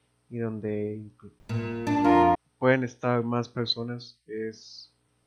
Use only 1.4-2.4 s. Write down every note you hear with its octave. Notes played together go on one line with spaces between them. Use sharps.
A#2
D4
F2 F4 A#4